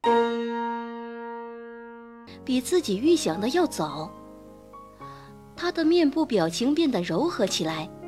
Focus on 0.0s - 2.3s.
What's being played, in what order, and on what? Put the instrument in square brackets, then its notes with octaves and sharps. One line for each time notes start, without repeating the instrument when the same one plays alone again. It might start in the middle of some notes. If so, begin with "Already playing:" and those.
[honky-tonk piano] A#3 A#5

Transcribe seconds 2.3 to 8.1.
比自己预想的要早。他的面部表情变得柔和起来，